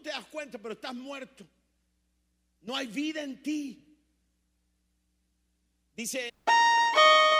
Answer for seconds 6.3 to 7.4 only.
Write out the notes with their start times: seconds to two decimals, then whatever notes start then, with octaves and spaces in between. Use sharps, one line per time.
6.47 A#5
6.95 D#5 C#6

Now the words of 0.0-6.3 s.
te das cuenta, pero estás muerto. No hay vida en ti. Dice